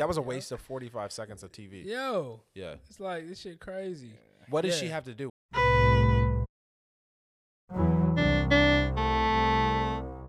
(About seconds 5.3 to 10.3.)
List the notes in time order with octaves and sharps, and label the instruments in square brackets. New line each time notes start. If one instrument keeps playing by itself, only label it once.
[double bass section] C2 A2 [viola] B4
[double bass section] E2 E3 F#3
[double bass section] C2 [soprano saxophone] D4
[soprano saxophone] D4
A3
[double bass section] C2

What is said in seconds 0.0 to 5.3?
that was a yo? waste of 45 seconds of TV. Yo, Yeah. it's like this shit crazy, What does Yeah. she have to do?